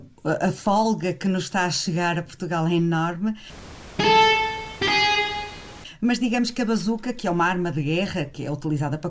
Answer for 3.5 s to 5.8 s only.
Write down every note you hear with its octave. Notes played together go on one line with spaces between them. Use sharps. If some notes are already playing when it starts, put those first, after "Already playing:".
G#4
A4
G4
G#4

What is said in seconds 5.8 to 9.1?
mas digamos que a bazuca, que é uma arma de guerra, que é utilizada para